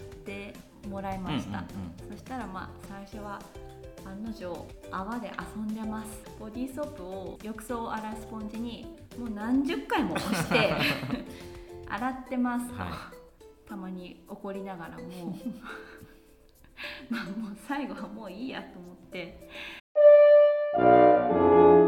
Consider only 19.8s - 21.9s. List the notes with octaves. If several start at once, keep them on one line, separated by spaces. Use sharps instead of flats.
D5
B1 D5 F5
F2 D4 E4 G#4